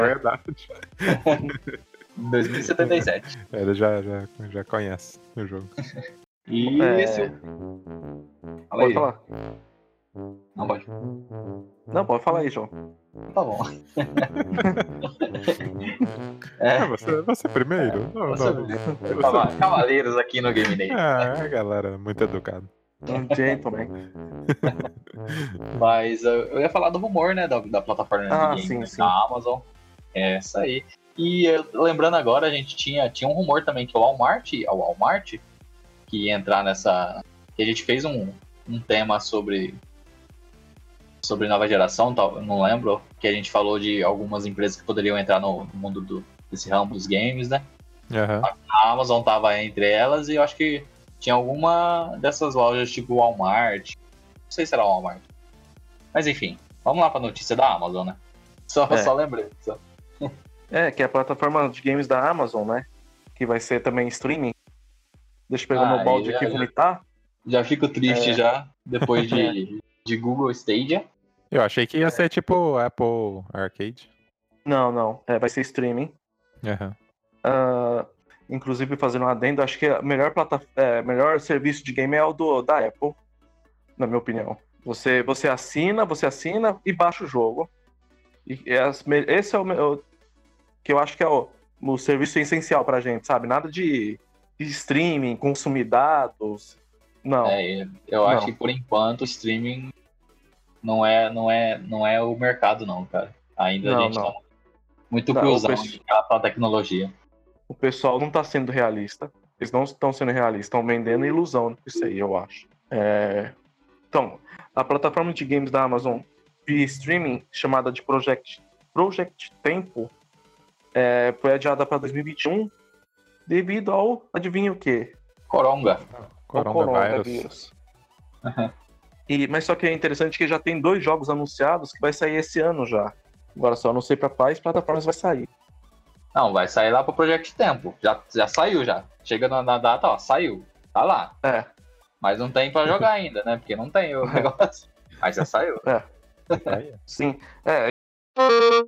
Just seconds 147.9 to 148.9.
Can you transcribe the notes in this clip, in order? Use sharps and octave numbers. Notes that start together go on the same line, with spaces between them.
C4
A#3
A#3
A#3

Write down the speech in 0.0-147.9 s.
verdade. 2077. Ele já, já, já conhece o jogo. E É. esse. Fala Pode aí. falar. Não pode. Não, pode falar aí, João. Tá bom. Ah, é. você, você primeiro? Não, Você- não. Cava- Cavaleiros aqui no Game Day. Ah, galera muito educada. Um gentleman. Mas uh, eu ia falar do rumor, né? Da, da plataforma Ah, de sim, game, né, sim. da Amazon. É essa aí. E eu- lembrando agora, a gente tinha, tinha um rumor também que o Walmart, a Walmart, que ia entrar nessa. Que a gente fez um, um tema sobre. Sobre nova geração, tal, não lembro. Que a gente falou de algumas empresas que poderiam entrar no mundo do, desse ramo dos games, né? Aham. A Amazon tava entre elas e eu acho que tinha alguma dessas lojas tipo Walmart. Não sei se era Walmart. Mas enfim, vamos lá pra notícia da Amazon, né? Só, É. só lembrei. Só. É, que é a plataforma de games da Amazon, né? Que vai ser também streaming. Deixa eu pegar Ah, meu balde aqui e já. vomitar. Já fico triste É. já, depois de, de Google Stadia. Eu achei que ia ser tipo Apple Arcade. Não, não. É, vai ser streaming. Aham. Ah, inclusive, fazendo um adendo, acho que a melhor, plata... é, melhor serviço de game é o do, da Apple, na minha opinião. Você, você assina, você assina e baixa o jogo. E é as esse é o meu, que eu acho que é o, o serviço essencial pra gente, sabe? Nada de, de streaming, consumir dados. Não. É, eu Não. acho que por enquanto o streaming não é, não é, não é o mercado, não, cara. Ainda Não, a gente não. tá muito Não, cruzão o pessoal- de cada tecnologia. O pessoal não tá sendo realista. Eles não estão sendo realistas, estão vendendo ilusão isso aí, eu acho. É, Então, a plataforma de games da Amazon via streaming, chamada de Project, Project Tempo, é, foi adiada para 2021 devido ao, adivinha o quê? Coronga. Coronavírus. coronavírus. E, mas só que é interessante que já tem dois jogos anunciados que vai sair esse ano já. Agora só não sei para quais plataformas vai sair. Não, vai sair lá pro Project Tempo. Já, já saiu já. Chega na, na data, ó, saiu. Tá lá. É. Mas não tem pra jogar ainda, né? Porque não tem o negócio. Mas já saiu. Sim. É,